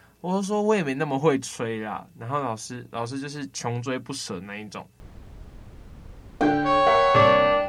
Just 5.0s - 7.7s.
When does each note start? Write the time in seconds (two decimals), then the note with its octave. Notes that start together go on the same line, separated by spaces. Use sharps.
6.41 D3 D4 G5 G6
6.65 C#5
6.86 A#4 E5 F#5
7.14 C2 A#3 D4